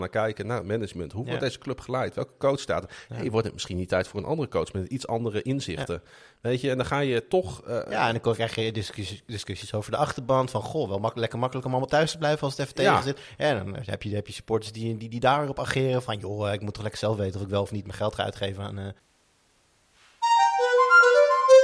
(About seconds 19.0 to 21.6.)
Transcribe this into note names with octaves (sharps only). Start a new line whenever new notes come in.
A#5
G5
B4
C6
F6
B4
D5
C6
C5